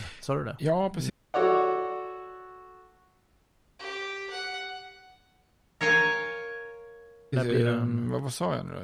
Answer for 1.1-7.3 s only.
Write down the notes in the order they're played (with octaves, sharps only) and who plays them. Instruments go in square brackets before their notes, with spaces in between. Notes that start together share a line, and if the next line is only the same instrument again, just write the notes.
[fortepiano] F#4 A4 C#5 D5 F#5
[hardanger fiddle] G4
F#5
[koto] A#4 C#5 F5 G#5